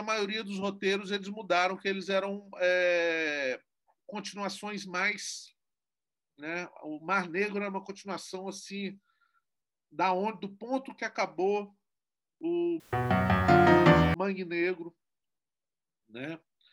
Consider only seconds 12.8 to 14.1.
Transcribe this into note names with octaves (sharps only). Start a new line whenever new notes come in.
B2
F#2
F#2
D3 F4
F3 D#4
E2 D4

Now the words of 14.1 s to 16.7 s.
Mangue Negro. Né?